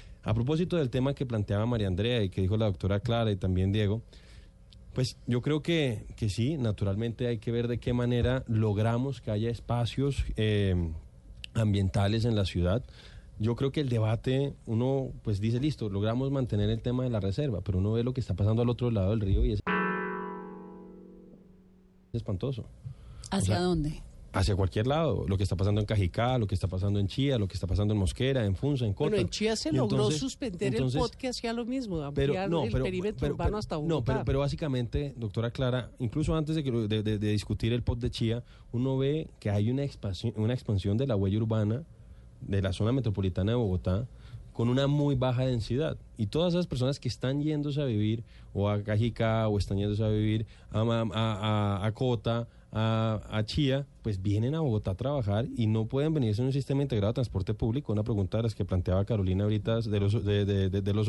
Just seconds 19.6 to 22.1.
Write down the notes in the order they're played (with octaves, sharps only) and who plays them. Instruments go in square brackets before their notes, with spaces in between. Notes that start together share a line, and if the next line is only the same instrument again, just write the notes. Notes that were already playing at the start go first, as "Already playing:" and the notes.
[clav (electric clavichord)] E3 A3 A#3 [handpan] F#3 G#4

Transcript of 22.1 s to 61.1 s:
espantoso. ¿Hacia o sea, dónde? Hacia cualquier lado, lo que está pasando en Cajicá, lo que está pasando en Chía, lo que está pasando en Mosquera, en Funza, en Cota. Bueno, en Chía se Y logró entonces- suspender entonces- el POT que hacía lo mismo, pero ampliar no, el pero, perímetro pero- urbano pero- hasta no, Bogotá. pero, pero básicamente, doctora Clara, incluso antes de, que lo- de, de- de discutir el POT de Chía, uno ve que hay una expansión, una expansión de la huella urbana de la zona metropolitana de Bogotá con una muy baja densidad. Y todas esas personas que están yéndose a vivir o a Cajicá o están yéndose a vivir a, a, a- a Cota, a, a Chía, pues vienen a Bogotá a trabajar y no pueden venirse en un sistema integrado de transporte público. Una pregunta de las que planteaba Carolina ahorita de los, de, de- de- de los